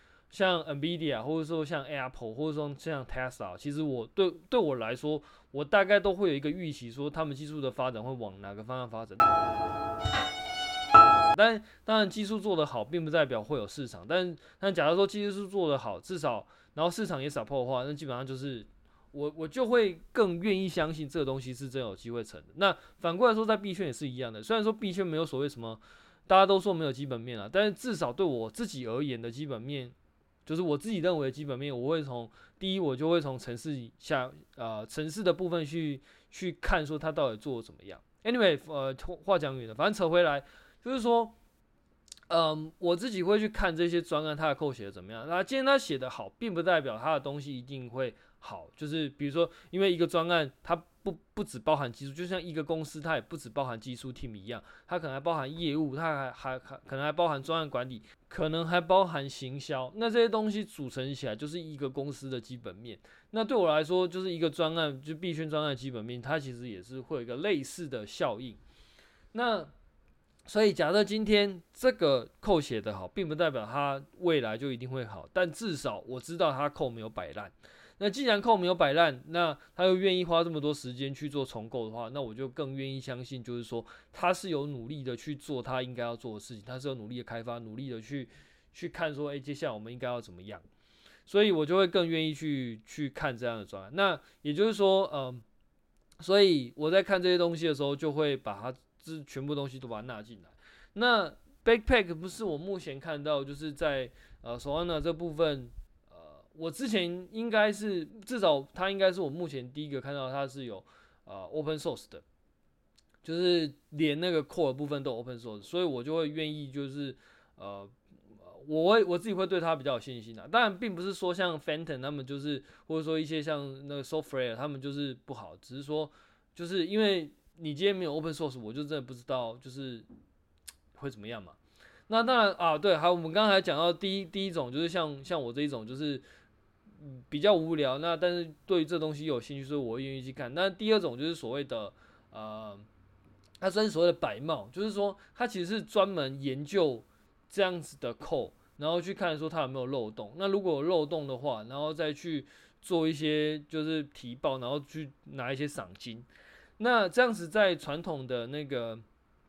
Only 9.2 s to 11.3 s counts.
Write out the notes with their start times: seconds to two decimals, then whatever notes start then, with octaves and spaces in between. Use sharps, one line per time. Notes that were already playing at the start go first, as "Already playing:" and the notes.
Already playing: G#5 E6
10.01 F#5
10.48 F#5
10.94 G#5 E6